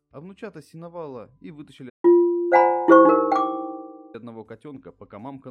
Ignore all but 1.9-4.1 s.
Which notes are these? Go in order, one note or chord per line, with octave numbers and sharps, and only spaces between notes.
F4
C5 D5 F#5 G#5 A#5 B5
E4 G4 C5 C#6
D#4 A#4
G5 D6